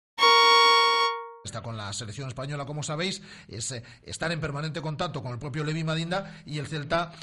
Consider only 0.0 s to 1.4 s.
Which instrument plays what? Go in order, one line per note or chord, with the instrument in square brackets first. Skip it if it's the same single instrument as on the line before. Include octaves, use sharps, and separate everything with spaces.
[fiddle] A#4 C#6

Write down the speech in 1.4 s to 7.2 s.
está con la selección española, como sabéis, es eh, estar en permanente contacto con el propio Levi Madinda y el Celta